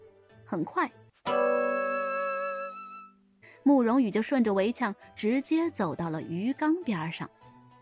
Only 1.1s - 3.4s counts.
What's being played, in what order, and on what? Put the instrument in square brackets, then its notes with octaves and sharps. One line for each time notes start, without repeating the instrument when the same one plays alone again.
[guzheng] G3 B3 [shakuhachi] C#5 [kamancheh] E6